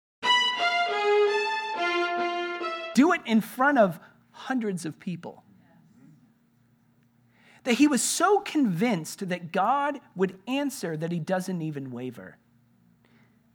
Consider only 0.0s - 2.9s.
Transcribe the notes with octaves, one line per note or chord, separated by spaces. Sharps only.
B5
F5
G#4
A5
F4
F4
E5